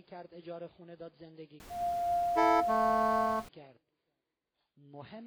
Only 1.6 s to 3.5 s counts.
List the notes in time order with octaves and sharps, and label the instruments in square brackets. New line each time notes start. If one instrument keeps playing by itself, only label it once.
[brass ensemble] F5
[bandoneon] E4 A4
A3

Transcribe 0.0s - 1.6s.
کرد اجاره خونه داد زندگی